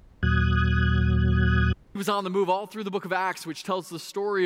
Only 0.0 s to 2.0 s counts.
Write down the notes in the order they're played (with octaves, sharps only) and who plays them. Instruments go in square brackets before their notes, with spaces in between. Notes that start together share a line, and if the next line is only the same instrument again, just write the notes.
[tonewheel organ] D#2 A#2 F#3 D#6 F#6 G#6